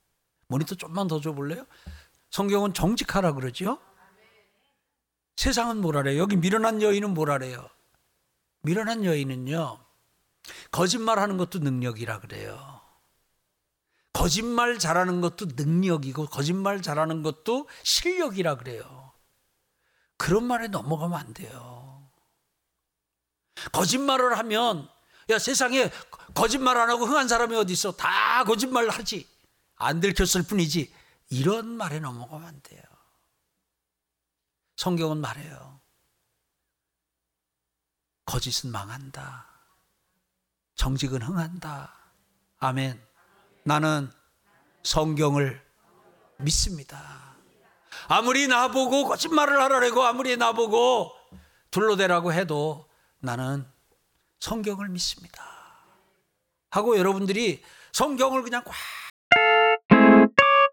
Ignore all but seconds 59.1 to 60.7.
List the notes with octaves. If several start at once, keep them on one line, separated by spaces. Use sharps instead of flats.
A4 F5
G#3 A3 C4 E4 G#4
C#5 D6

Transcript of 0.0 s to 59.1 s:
모니터 좀만 더 줘볼래요? 성경은 정직하라 그러지요. 세상은 뭐라래요? 여기 미련한 여인은 뭐라래요? 미련한 여인은요. 거짓말하는 것도 능력이라 그래요. 거짓말 잘하는 것도 능력이고 거짓말 잘하는 것도 실력이라 그래요. 그런 말에 넘어가면 안 돼요. 거짓말을 하면 야 세상에 거짓말 안 하고 흥한 사람이 어디 있어? 다 거짓말 하지. 안 들켰을 뿐이지. 이런 말에 넘어가면 안 돼요. 성경은 말해요. 거짓은 망한다. 정직은 흥한다. 아멘. 나는 성경을 믿습니다. 아무리 나보고 거짓말을 하라고 아무리 나보고 둘러대라고 해도 나는 성경을 믿습니다. 하고 여러분들이 성경을 그냥 꽉